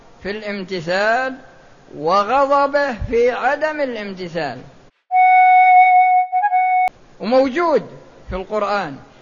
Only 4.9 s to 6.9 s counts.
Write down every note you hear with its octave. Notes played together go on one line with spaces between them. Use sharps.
F#5
F#5
G#5
F#5